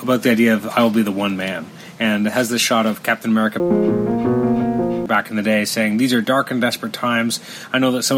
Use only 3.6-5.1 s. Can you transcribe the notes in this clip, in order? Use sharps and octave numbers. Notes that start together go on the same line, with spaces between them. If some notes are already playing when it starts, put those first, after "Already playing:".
Already playing: F3
G#3
A#2
A#3
B2
A#3
A#3
F3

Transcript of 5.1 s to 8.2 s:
back in the day saying, These are dark and desperate times. I know that some